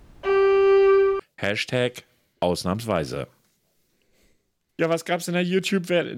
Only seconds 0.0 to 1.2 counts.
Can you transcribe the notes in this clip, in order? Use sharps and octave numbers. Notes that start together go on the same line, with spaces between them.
G4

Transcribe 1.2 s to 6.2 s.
Hashtag ausnahmsweise. Ja, was gab es in der YouTube-Welt